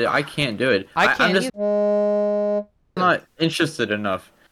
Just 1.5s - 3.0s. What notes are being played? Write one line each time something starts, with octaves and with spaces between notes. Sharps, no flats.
G#3